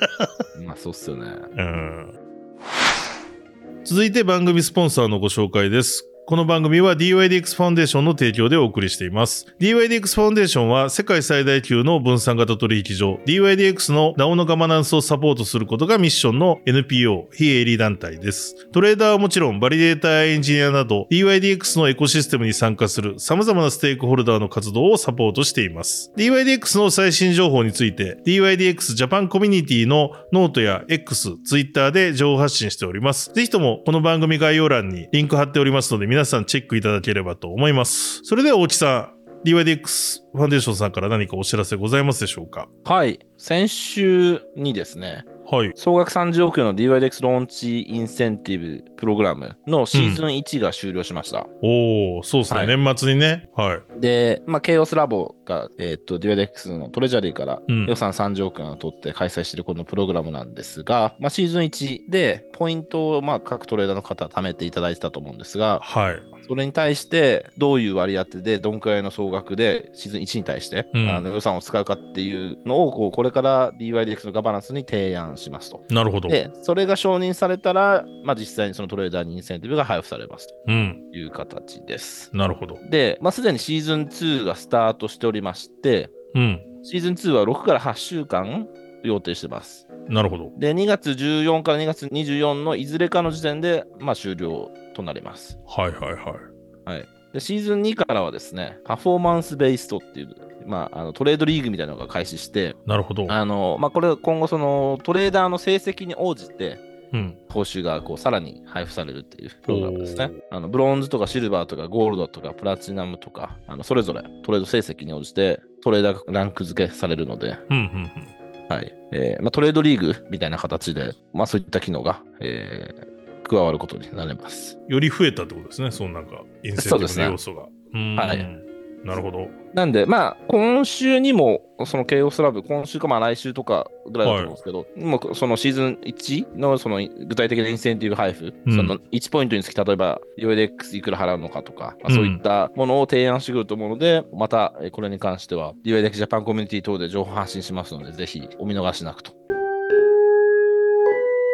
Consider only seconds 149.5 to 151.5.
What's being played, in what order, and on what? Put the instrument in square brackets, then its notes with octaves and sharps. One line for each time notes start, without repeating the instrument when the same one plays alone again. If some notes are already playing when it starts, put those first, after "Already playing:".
Already playing: [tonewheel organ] G4
G#4
B4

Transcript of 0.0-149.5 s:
まあ、そうっすよね。うん。続いて番組スポンサーのご紹介です。この番組は DYDX ファンデーションの提供でお送りしています。DYDX ファンデーションは世界最大級の分散型取引所 DYDX の DAO のガバナンスをサポートすることがミッションの NPO 非営利団体です。トレーダーはもちろんバリデーターエンジニアなど DYDX のエコシステムに参加する様々なステークホルダーの活動をサポートしています。DYDX の最新情報について DYDX ジャパンコミュニティのノートや X、Twitter で情報発信しております。ぜひともこの番組概要欄にリンク貼っておりますので皆さんチェックいただければと思います。それでは大木さん、DYDX ファンデーションさんから何かお知らせございますでしょうか？はい。先週にですね、はい。総額30億円の DYDX ローンチインセンティブプログラムのシーズン1が終了しました。おー、そうですね。はい年末にね。はい。で、まあ、ケイオスラボが、えっ、と、DYDX のトレジャリーからうん予算30億円を取って開催しているこのプログラムなんですが、まあ、シーズン1でポイントを、まあ、各トレーダーの方貯めていただいてたと思うんですが、はい。それに対してどういう割り当てでどんくらいの総額でシーズン1に対して、うんあの予算を使うかっていうのをこうこれから DYDX のガバナンスに提案しますと。なるほど。で、それが承認されたら、まあ、実際にそのトレーダーにインセンティブが配布されますうん。という形です。なるほど。で、まあ、すでにシーズン2がスタートしておりまして、うん。シーズン2は6から8週間 予定してます。なるほど。で、2月14から2月24のいずれかの時点で、まあ、終了となります。はいはいはい。で、シーズン2からはですね、パフォーマンスベイストっていう、まあ、あのトレードリーグみたいなのが開始して、なるほど。あの、まあ、これ今後そのトレーダーの成績に応じて、うん。報酬がこうさらに配布されるっていうプログラムですね。あのブロンズとかシルバーとかゴールドとかプラチナムとか、あのそれぞれトレード成績に応じてトレーダーがランク付けされるので、うんうんはいえーまあ、トレードリーグみたいな形で、まあ、そういった機能が、えー加わることになります。うん。より増えたってことですね。そのなんか、インセンティブの要素が。う,、ん。はいなるほど。なんで、まあ、今週にも、そのケイオスラブ、今週かまあ来週とかぐらいだと思うんですけど、もうそのシーズン1のその具体的なインセンティブ配布、うんその1ポイントにつき、例えば UADX いくら払うのかとか、そういったものを提案してくると思うので、またえーこれに関しては UADX ジャパンコミュニティ等で情報発信しますので、ぜひお見逃しなくと、